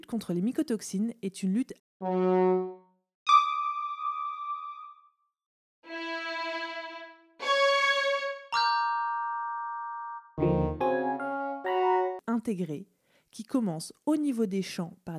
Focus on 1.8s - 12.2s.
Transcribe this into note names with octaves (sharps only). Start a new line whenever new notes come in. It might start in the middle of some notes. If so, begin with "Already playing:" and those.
F#3
D6 D#6
E4
C#5
A#5 D6 F6 G6
D#2 D3 D#3 F3
C#3 C4 F#4 G#5
C#4 F5
F#4 C#5 A#5 B5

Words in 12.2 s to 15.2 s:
intégrée qui commence au niveau des champs par